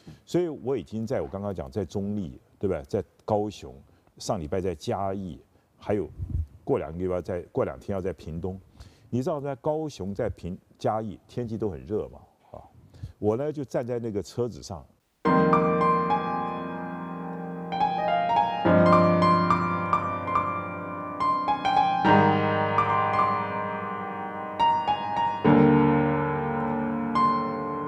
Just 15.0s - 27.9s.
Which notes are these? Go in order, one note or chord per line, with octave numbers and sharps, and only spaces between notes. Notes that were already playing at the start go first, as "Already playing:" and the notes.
F2 D#3 G3 A#3 C6
D6
C6
G#5
G5
G#5
D#5
F5
A#5
G#5
G2 F3 G#3 C4
C6
D6
C6
D6
D6
C6
D6
C6
G#5
G5
G#5
G#2 D#3 G3 A#5
D6
C6
C6
D6
A#5
G#5
A#5
D#2 D3 G3 A#3
C6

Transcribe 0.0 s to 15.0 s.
所以我已经在我刚刚讲在中立，对不对？在高雄，上礼拜在嘉义，还有过两个礼拜在过两天要在屏东。你知道在高雄在屏嘉义天气都很热嘛？啊，我呢就站在那个车子上。